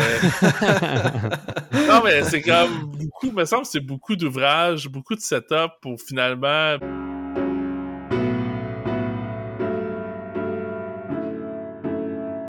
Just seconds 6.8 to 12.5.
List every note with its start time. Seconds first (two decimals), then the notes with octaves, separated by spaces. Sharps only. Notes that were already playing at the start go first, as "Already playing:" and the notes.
Already playing: C#2 C#3 F#3 C#4
7.36 C#2 C#3 F#3 C#4
8.10 B1 A2 F#3 B3 F#4
8.85 B1 A2 F#3 B3 F#4
9.59 G2 F#3 A3
10.35 G2 F#3 A3
11.09 F#2 D3 A3 E4
11.84 F#2 D3 A3 E4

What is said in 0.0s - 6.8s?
Euh, non, mais c'est comme beaucoup, me semble, c'est beaucoup d'ouvrages, beaucoup de setup pour finalement,